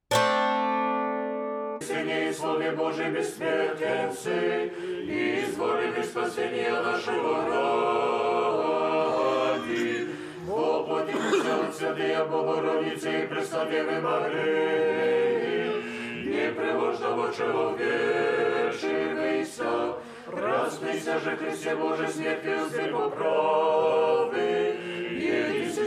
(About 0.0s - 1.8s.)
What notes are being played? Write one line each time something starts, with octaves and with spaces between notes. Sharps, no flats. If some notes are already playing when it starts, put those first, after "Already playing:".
A3 C4 D4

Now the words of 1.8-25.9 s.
Сыне и Слове Божий бессмертен Сын, и избавили спасения нашего ради. Воплотился от Святые Богородицы и Преснодевы Марии, непреложного человечивейся, Распнися же Христе Боже смертью сверху правы, едиси